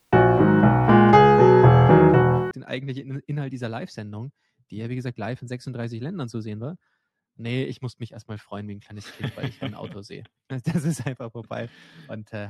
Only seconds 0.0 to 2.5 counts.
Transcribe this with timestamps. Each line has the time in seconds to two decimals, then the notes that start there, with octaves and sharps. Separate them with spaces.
0.13 A#1 F#4
0.38 G#2 D#3 F#3
0.63 B1
0.88 A#2 G#3
1.13 C#2 G#4
1.38 B2 F#3
1.63 E1
1.89 E2 D#3 F#3
2.13 E1 F#4